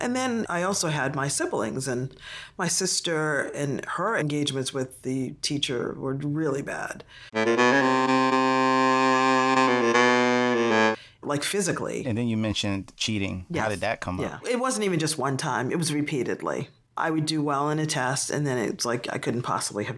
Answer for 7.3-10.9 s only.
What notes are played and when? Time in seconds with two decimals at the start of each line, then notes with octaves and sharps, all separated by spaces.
7.35 A2
7.46 A#2
7.57 B2
7.72 C#3
7.82 C3
8.07 C3
8.31 C3
9.56 C3
9.68 B2
9.81 A#2
9.94 B2
10.55 A#2
10.71 A2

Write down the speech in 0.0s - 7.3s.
And then I also had my siblings and my sister, and her engagements with the teacher were really bad